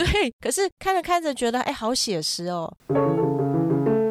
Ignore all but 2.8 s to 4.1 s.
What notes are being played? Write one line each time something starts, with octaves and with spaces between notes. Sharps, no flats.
C#3
A4 C#5
E3
C#3 A4
C#3
E3
C#3
A3